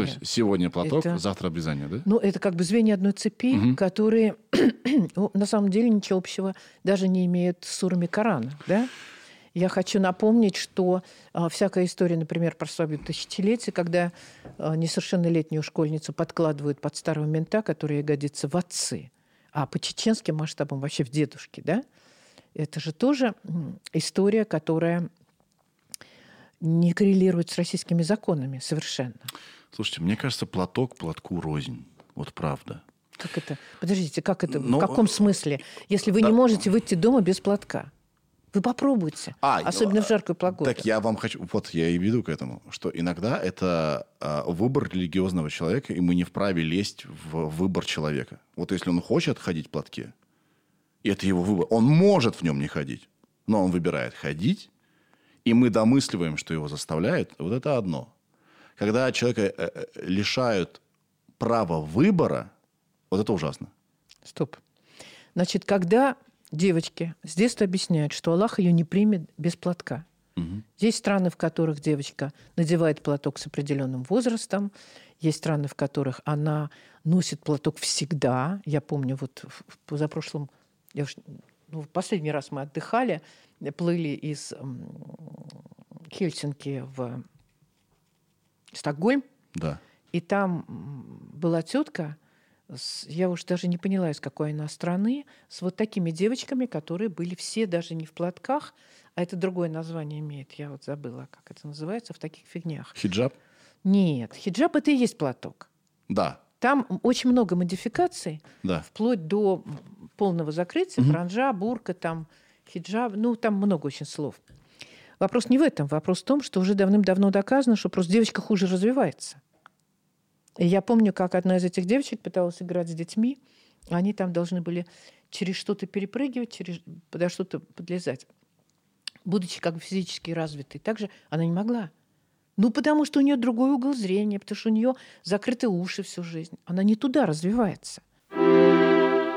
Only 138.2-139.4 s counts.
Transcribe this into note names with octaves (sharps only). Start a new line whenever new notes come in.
F3 C4 E4 G4